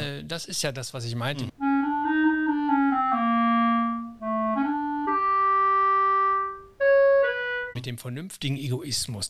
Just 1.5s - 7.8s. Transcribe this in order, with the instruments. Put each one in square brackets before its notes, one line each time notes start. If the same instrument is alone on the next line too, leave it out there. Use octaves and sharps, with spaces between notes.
[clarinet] C#4
D4
D#4
D#4
D4
C#4
C4
A#3
A3
C#4
D4
G4
C#5
B4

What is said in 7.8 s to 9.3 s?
mit dem vernünftigen Egoismus.